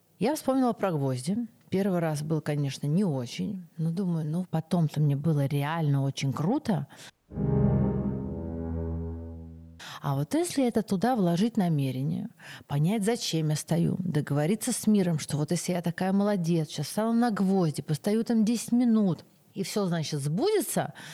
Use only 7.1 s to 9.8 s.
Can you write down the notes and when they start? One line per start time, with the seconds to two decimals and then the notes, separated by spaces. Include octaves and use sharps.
7.32 C2 F2 C3 D#3 G3 G#3
8.22 E2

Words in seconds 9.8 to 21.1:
А вот если это туда вложить намерение, понять, зачем я стою, договориться с миром, что вот если я такая молодец, сейчас встану на гвозди, постою там 10 минут, и все, значит, сбудется,